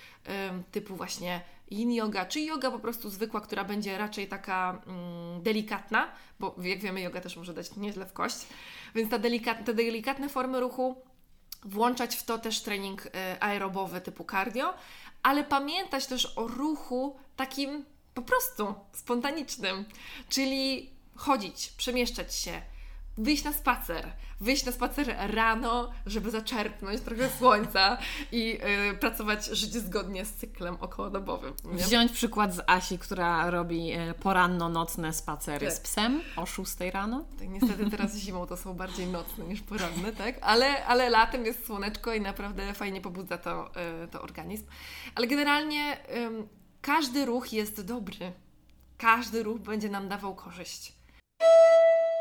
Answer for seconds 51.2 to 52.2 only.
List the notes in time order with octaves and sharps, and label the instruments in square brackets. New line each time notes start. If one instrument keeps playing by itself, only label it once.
[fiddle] E5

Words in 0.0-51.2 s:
um, typu właśnie yin yoga, czy yoga po prostu zwykła, która będzie raczej taka mm, delikatna, bo jak wiemy, yoga też może dać nieźle w kość, więc ta delikat, te delikatne formy ruchu włączać w to też trening y, aerobowy typu cardio, ale pamiętać też o ruchu takim po prostu spontanicznym, czyli chodzić, przemieszczać się, wyjść na spacer, wyjść na spacer rano, żeby zaczerpnąć trochę słońca i yy, pracować, żyć zgodnie z cyklem okołodobowym. Nie? Wziąć przykład z Asi, która robi y, poranno-nocne spacery tak. z psem o 6 rano. Tak, niestety teraz zimą to są bardziej nocne niż poranne, tak? Ale, ale latem jest słoneczko i naprawdę fajnie pobudza to, yy, to organizm. Ale generalnie yy, każdy ruch jest dobry. Każdy ruch będzie nam dawał korzyść.